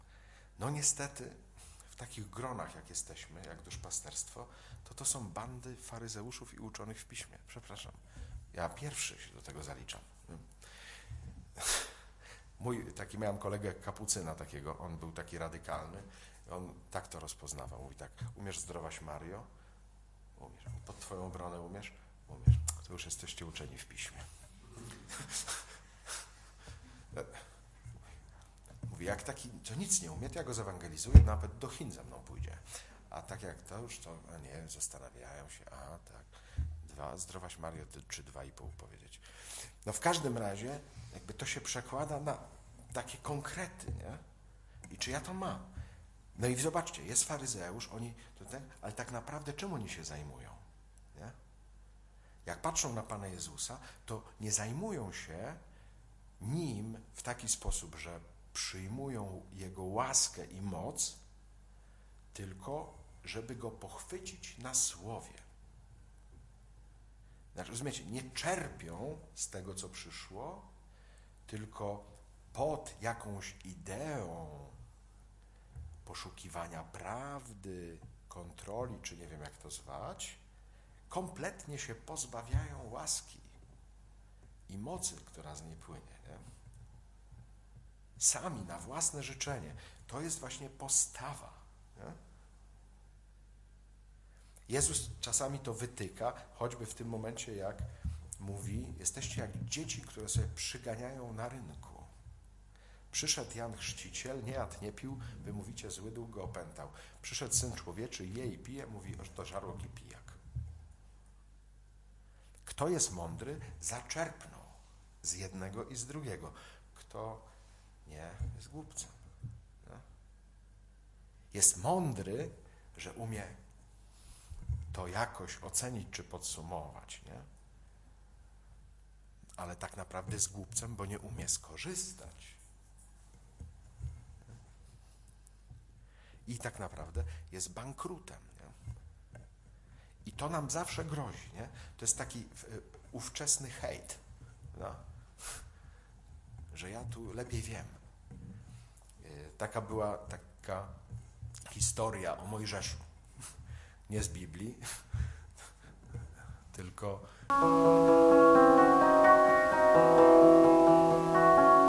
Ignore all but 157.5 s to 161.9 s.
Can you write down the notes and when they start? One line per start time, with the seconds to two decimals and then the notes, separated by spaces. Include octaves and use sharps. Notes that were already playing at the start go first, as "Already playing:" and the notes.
Already playing: C#4
157.61 E3
157.85 E3
158.08 E3
158.31 C#4
158.55 C4
158.77 F#4
159.01 D#4
159.24 F#4
159.48 F#4
159.72 D#4
159.94 E3
160.18 E3
160.41 E3
160.64 E3
160.87 E3
161.10 E3
161.34 F#4
161.57 C#4